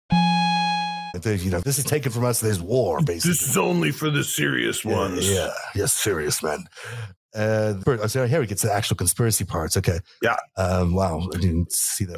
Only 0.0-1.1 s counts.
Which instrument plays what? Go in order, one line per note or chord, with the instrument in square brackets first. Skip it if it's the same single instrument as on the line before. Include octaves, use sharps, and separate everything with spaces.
[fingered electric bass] F3 [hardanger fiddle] G#5